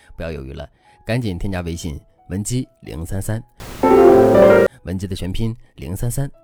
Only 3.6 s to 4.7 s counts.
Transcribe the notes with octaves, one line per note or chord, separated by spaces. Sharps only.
C4 A4
G4
F4
A2 G4
G3 D5
C5
A#4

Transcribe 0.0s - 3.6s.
不要犹豫了，赶紧添加微信文姬零三三，